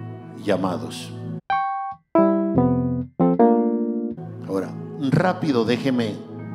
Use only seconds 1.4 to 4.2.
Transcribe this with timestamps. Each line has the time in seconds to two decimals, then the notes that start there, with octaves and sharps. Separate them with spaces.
1.50 G5 C#6
2.15 G3 E4
2.55 F2 C3 B3
3.20 F3 C4 A4
3.39 A3 A#3 D4 F4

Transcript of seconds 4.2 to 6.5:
Ahora, rápido déjeme,